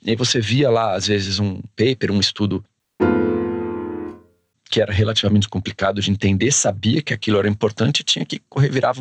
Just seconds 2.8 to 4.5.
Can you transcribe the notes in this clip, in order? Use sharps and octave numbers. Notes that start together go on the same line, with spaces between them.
F2 G#2 A3 B3 F4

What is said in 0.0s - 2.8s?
E aí você via lá, às vezes, um paper, um estudo